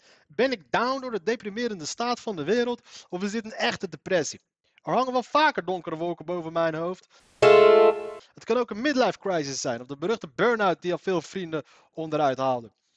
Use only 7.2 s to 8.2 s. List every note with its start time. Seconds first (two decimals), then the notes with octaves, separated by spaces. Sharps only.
7.42 G#3 A3 F4 A4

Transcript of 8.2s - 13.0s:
Het kan ook een midlife crisis zijn of de beruchte burn-out die al veel vrienden onderuit haalden.